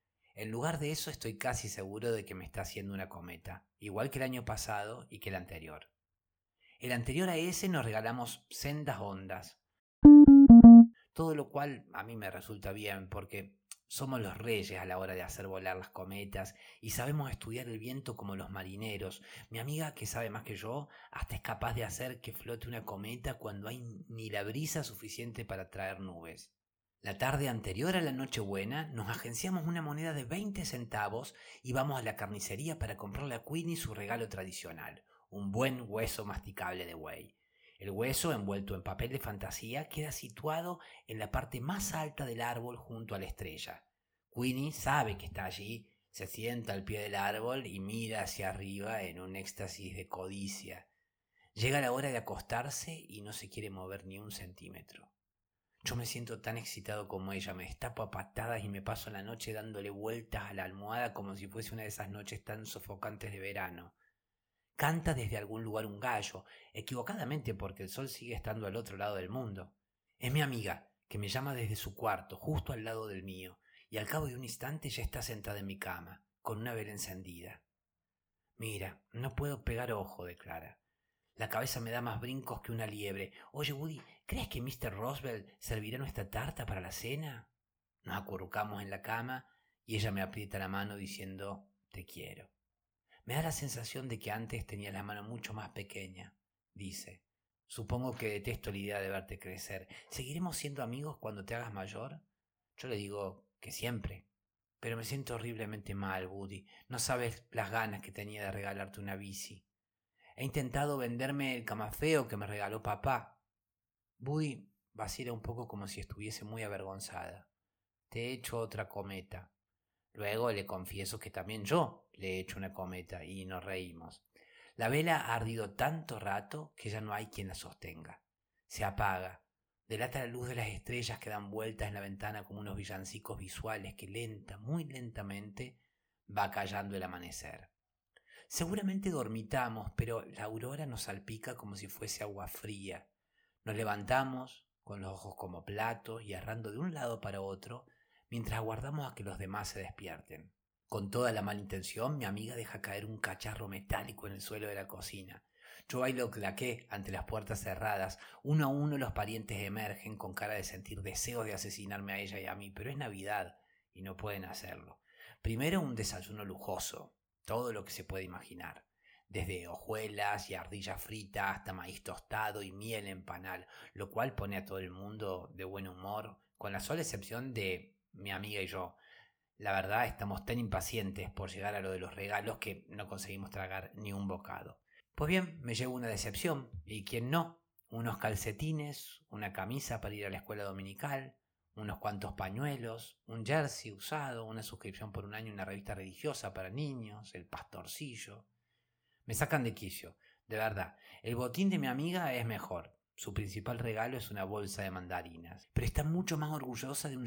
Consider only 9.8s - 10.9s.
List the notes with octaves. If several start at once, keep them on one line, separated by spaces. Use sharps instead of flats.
D4
C#4
A#3
A#3